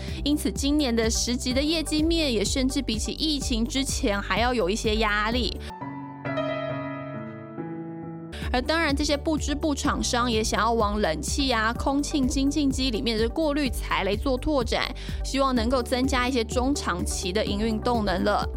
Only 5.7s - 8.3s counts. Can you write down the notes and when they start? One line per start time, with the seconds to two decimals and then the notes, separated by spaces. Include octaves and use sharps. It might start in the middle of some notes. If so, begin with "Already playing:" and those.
Already playing: F#3 A5
5.81 C#3 B5
6.25 C#3 E5
6.37 D#5
6.49 E5
6.69 C#3
7.14 A2
7.58 E3
8.03 E3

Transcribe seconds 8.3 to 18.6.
而当然，这些不织布厂商也想要往冷气啊、空气清净机里面的过滤材来做拓展，希望能够增加一些中长期的营运动能了。